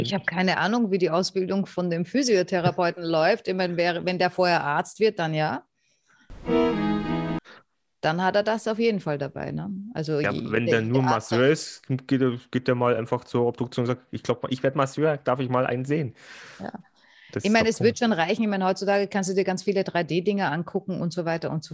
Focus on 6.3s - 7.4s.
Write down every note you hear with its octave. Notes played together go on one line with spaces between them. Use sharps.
E3 B3 E4 A#4
G#3 D#4 G#4
E3 B3 D#4 G#4